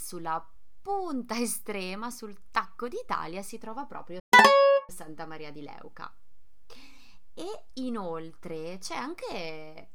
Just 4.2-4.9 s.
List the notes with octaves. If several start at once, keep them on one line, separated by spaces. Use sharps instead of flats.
B4
A5
C#5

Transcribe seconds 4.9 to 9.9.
Santa Maria di Leuca. E inoltre c'è anche